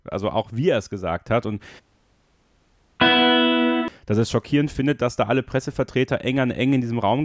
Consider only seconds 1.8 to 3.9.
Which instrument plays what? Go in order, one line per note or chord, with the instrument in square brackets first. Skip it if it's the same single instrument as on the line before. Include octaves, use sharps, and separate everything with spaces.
[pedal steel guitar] B3 [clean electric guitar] E4